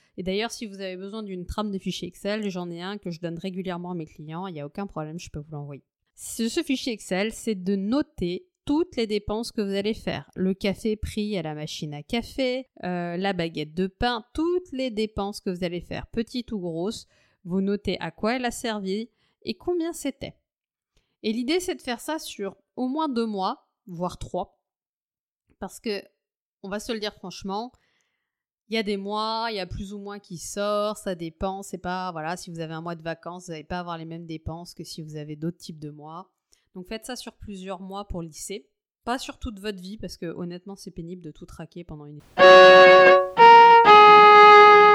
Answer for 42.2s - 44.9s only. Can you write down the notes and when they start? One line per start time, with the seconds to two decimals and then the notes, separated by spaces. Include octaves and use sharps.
42.39 F#4 C#5
43.38 A#4
43.85 G#4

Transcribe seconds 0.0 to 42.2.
Et d'ailleurs, si vous avez besoin d'une trame de fichiers Excel, j'en ai un que je donne régulièrement à mes clients. Il n'y a aucun problème, je peux vous l'envoyer. Ce fichier Excel, c'est de noter toutes les dépenses que vous allez faire. Le café pris à la machine à café, euh, la baguette de pain, toutes les dépenses que vous allez faire, petites ou grosses. Vous notez à quoi elle a servi et combien c'était. Et l'idée, c'est de faire ça sur au moins deux mois, voire trois. Parce que, on va se le dire franchement, il y a des mois, il y a plus ou moins qui sort, ça dépend, c'est pas, voilà, si vous avez un mois de vacances, vous n'allez pas avoir les mêmes dépenses que si vous avez d'autres types de mois. Donc faites ça sur plusieurs mois pour lycée. Pas sur toute votre vie, parce que honnêtement, c'est pénible de tout traquer pendant une